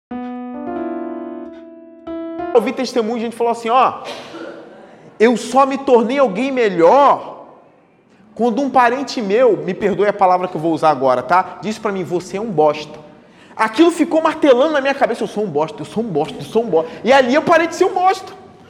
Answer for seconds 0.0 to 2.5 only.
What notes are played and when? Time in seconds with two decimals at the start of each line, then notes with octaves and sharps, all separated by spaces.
0.11 B3
0.54 D4
0.67 F4
0.76 E4
2.07 E4
2.39 F4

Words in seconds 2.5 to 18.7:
ouvi testemunho, gente falou assim, ó, eu só me tornei alguém melhor quando um parente meu, me perdoe a palavra que eu vou usar agora, tá? Disse para mim, você é um bosta. Aquilo ficou martelando na minha cabeça, eu sou um bosta, eu sou um bosta, eu sou um bosta. E ali eu parei de ser um bosta.